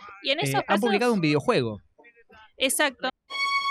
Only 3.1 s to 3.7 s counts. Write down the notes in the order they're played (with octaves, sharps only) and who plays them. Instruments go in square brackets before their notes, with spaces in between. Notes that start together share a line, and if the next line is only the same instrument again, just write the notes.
[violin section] C#6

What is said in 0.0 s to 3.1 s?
Y en Eh, esos han casos, publicado un videojuego Exacto.